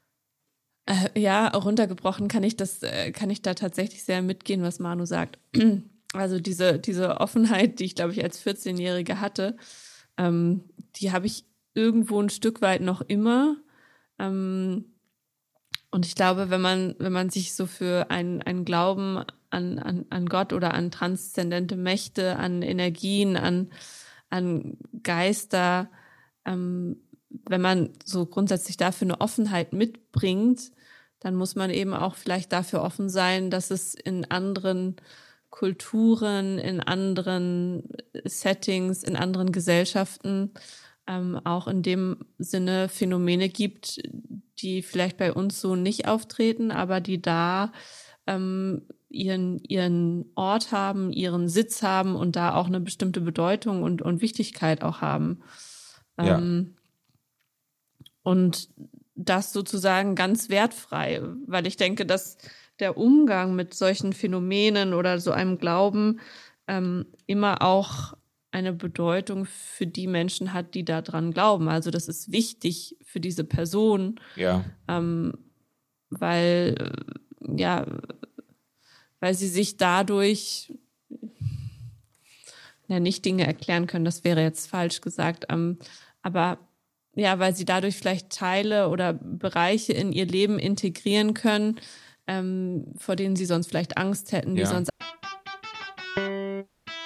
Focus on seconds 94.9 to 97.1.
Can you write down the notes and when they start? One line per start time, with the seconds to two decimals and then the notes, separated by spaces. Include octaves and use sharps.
95.01 E4
95.23 G4
95.47 G4
95.65 A4
95.75 A4
95.82 G4
95.99 F#4
96.17 G3
96.88 E4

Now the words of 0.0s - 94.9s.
äh, ja, runtergebrochen kann ich das, äh, kann ich da tatsächlich sehr mitgehen, was Manu sagt. also diese, diese Offenheit, die ich, glaube ich, als 14-Jährige hatte, ähm, die habe ich irgendwo ein Stück weit noch immer. Ähm, und ich glaube, wenn man, wenn man sich so für einen, einen Glauben an, an, an Gott oder an transzendente Mächte, an Energien, an, an Geister, ähm, wenn man so grundsätzlich dafür eine Offenheit mitbringt, dann muss man eben auch vielleicht dafür offen sein, dass es in anderen Kulturen, in anderen Settings, in anderen Gesellschaften ähm, auch in dem Sinne Phänomene gibt, die vielleicht bei uns so nicht auftreten, aber die da ähm, ihren, ihren Ort haben, ihren Sitz haben und da auch eine bestimmte Bedeutung und, und Wichtigkeit auch haben. Ähm, ja. Und das sozusagen ganz wertfrei, weil ich denke, dass der Umgang mit solchen Phänomenen oder so einem Glauben ähm, immer auch eine Bedeutung für die Menschen hat, die daran glauben. Also das ist wichtig für diese Person, ja. ähm, weil äh, ja, weil sie sich dadurch ja nicht Dinge erklären können. Das wäre jetzt falsch gesagt, ähm, aber ja, weil sie dadurch vielleicht Teile oder Bereiche in ihr Leben integrieren können, ähm, vor denen sie sonst vielleicht Angst hätten, die ja. sonst